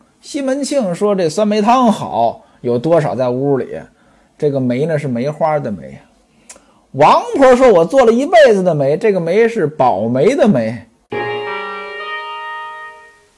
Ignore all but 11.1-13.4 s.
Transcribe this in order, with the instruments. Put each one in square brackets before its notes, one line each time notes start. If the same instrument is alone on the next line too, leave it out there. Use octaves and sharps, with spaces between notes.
[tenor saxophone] A#2 [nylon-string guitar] G#4 C#5 [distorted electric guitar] A#4
[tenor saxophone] G3
D#5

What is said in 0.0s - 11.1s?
西门庆说：“这酸梅汤好，有多少在屋里？”这个梅呢，是梅花的梅。王婆说：“我做了一辈子的媒，这个媒是保媒的媒，